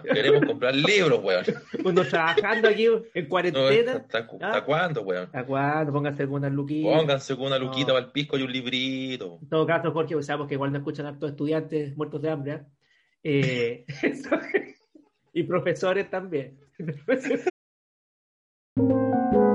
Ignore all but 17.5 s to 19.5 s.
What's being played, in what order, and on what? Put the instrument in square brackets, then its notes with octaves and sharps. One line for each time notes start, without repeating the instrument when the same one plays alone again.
[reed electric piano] A2 C#4 A#4 [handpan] C4
[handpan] C5
[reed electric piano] A#3 F#5
[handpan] G#3 G#4 B4